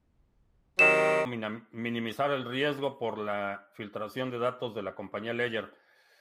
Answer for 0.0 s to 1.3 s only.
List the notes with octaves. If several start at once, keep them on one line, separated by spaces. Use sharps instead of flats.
C3 D#3 F#3 E7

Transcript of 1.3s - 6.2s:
minimizar el riesgo por la filtración de datos de la compañía Ledger.